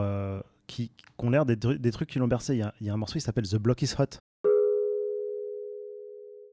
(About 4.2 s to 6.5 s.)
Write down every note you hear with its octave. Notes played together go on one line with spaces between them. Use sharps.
G#4 B4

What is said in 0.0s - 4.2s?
euh, qui, qui ont l'air des, des trucs qui l'ont bercé. Il y, a, il y a un morceau qui s'appelle The Block is Hot.